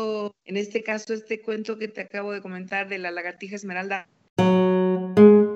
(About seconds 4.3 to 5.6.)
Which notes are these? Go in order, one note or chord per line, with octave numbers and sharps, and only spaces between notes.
F#3
G#3